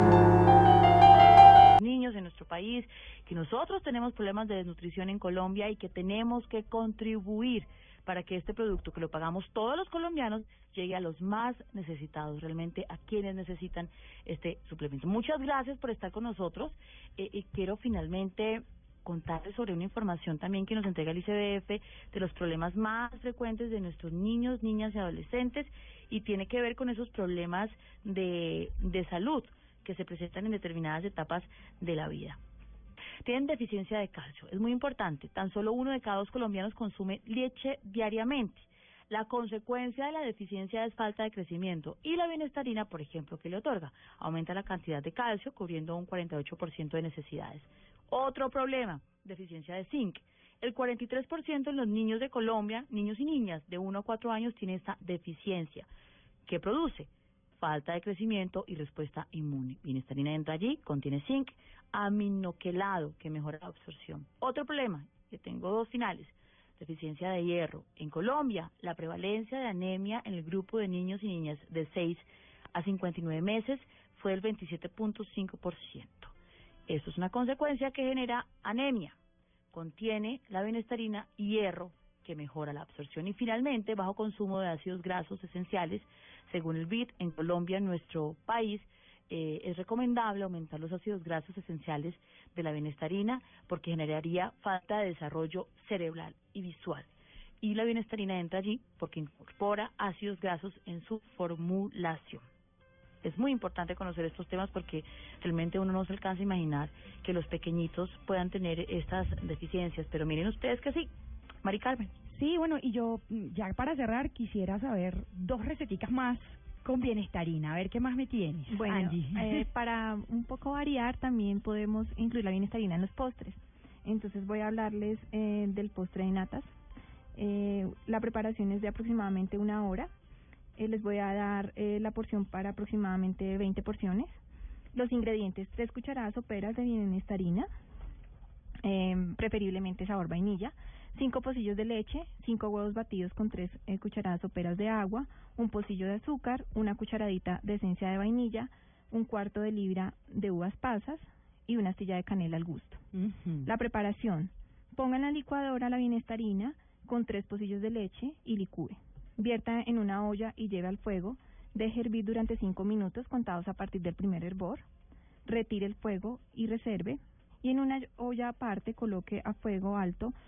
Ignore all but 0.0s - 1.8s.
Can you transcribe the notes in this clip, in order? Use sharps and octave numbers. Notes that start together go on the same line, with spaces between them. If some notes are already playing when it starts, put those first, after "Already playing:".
Already playing: G#1 G#2 F3 G#3 A5
A5
G5
F#5
F5
G5
E5
F5
G5
F#5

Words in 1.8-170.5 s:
niños en nuestro país, que nosotros tenemos problemas de desnutrición en Colombia y que tenemos que contribuir para que este producto, que lo pagamos todos los colombianos, llegue a los más necesitados, realmente a quienes necesitan este suplemento. Muchas gracias por estar con nosotros eh, y quiero finalmente contarles sobre una información también que nos entrega el ICBF de los problemas más frecuentes de nuestros niños, niñas y adolescentes y tiene que ver con esos problemas de, de salud que se presentan en determinadas etapas de la vida. Tienen deficiencia de calcio, es muy importante. Tan solo uno de cada dos colombianos consume leche diariamente. La consecuencia de la deficiencia es falta de crecimiento y la bienestarina, por ejemplo, que le otorga, aumenta la cantidad de calcio cubriendo un 48% de necesidades. Otro problema, deficiencia de zinc. El 43% de los niños de Colombia, niños y niñas de 1 a 4 años, tiene esta deficiencia. ¿Qué produce? Falta de crecimiento y respuesta inmune. Bienestarina entra allí, contiene zinc, aminoquelado, que mejora la absorción. Otro problema, que tengo dos finales, deficiencia de hierro. En Colombia, la prevalencia de anemia en el grupo de niños y niñas de 6 a 59 meses fue del 27.5%. Esto es una consecuencia que genera anemia. Contiene la bienestarina y hierro que mejora la absorción y finalmente bajo consumo de ácidos grasos esenciales. Según el BID, en Colombia, en nuestro país, eh, es recomendable aumentar los ácidos grasos esenciales de la bienestarina porque generaría falta de desarrollo cerebral y visual. Y la bienestarina entra allí porque incorpora ácidos grasos en su formulación es muy importante conocer estos temas porque realmente uno no se alcanza a imaginar que los pequeñitos puedan tener estas deficiencias, pero miren ustedes que sí. Mari Carmen. Sí, bueno, y yo mm, ya para cerrar quisiera saber dos receticas más con bienestarina. A ver qué más me tienes, Bueno, Angie. eh, para un poco variar, también podemos incluir la bienestarina en los postres. Entonces voy a hablarles eh, del postre de natas. Eh, la preparación es de aproximadamente una hora. Eh, les voy a dar eh, la porción para aproximadamente 20 porciones. Los ingredientes, tres cucharadas soperas de bienestarina, eh, preferiblemente sabor vainilla, cinco pocillos de leche, cinco huevos batidos con tres eh, cucharadas soperas de agua, un pocillo de azúcar, una cucharadita de esencia de vainilla, un cuarto de libra de uvas pasas y una astilla de canela al gusto. La preparación. Ponga en la licuadora la bienestarina con tres pocillos de leche y licúe. Vierta en una olla y lleve al fuego. Deje hervir durante cinco minutos contados a partir del primer hervor. Retire el fuego y reserve. Y en una olla aparte coloque a fuego alto